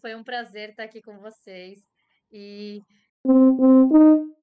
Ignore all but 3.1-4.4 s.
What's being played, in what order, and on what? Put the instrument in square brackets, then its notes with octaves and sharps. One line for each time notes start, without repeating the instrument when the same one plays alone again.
[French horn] C4
C4
D#4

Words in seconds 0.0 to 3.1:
Foi um prazer estar aqui com vocês. E,